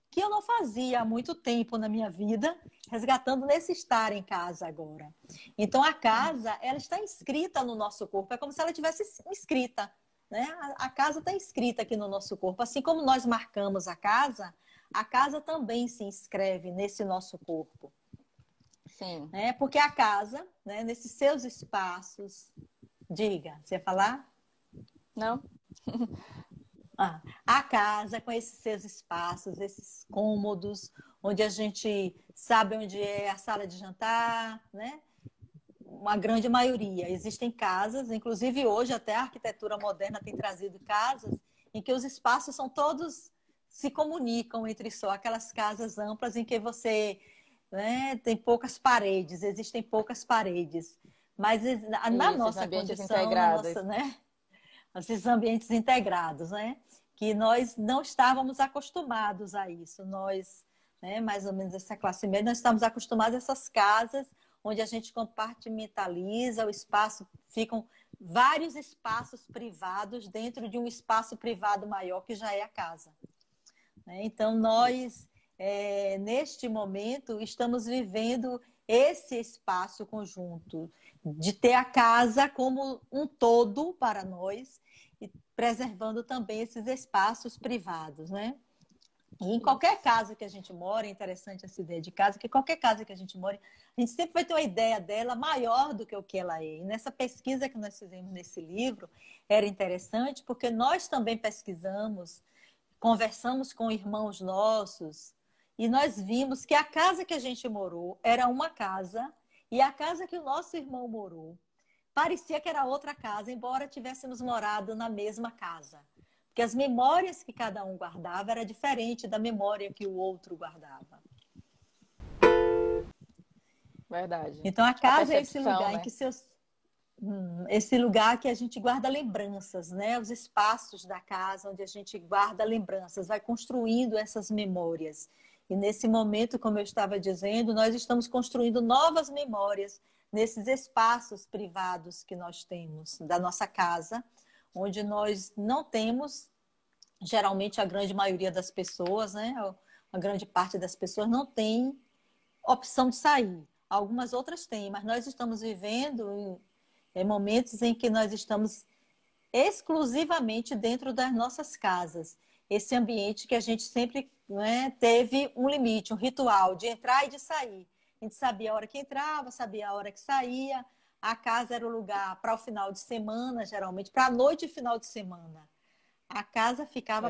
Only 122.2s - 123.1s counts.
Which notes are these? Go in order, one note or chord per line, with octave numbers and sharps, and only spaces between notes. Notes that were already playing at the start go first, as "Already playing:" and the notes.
F4 A4 B4